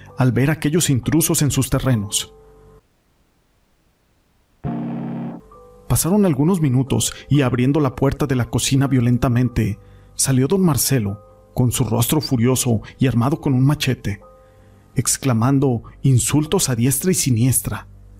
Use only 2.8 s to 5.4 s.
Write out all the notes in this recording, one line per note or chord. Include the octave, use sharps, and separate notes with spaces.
C#3 F3 A#3 D4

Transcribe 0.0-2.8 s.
al ver aquellos intrusos en sus terrenos.